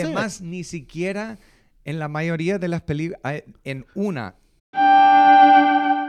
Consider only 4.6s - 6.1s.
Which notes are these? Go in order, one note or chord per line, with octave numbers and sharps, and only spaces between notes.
D4 G5